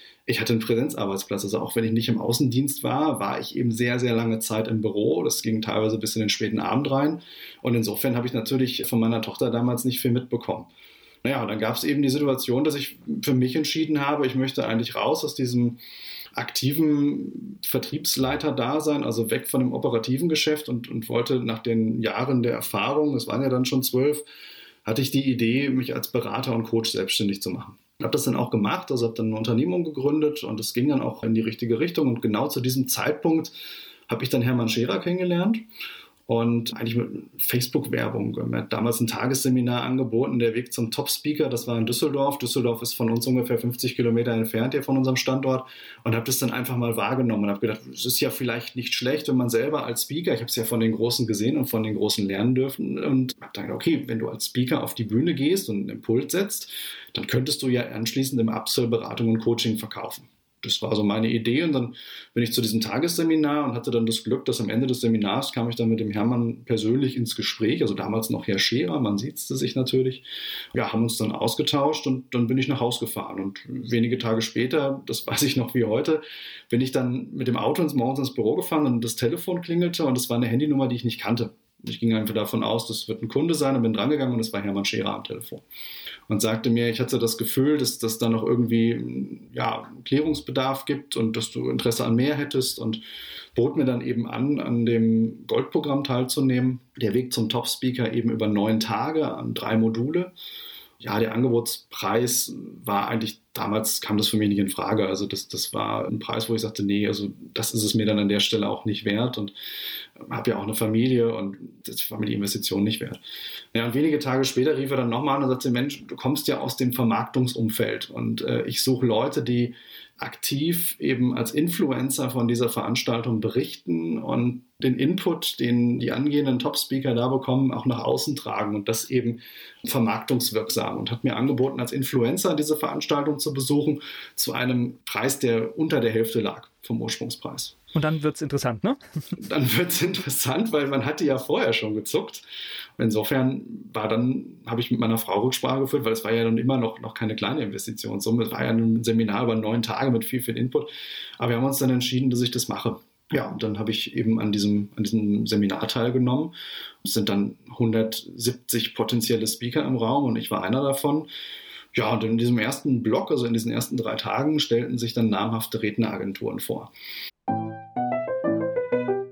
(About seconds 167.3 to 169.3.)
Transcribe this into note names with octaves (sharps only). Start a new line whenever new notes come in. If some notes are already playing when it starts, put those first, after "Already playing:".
A2 E3 G5
B2 F#5
E5
C5
A2 E3 D5
C5
B4
B2 B4
G4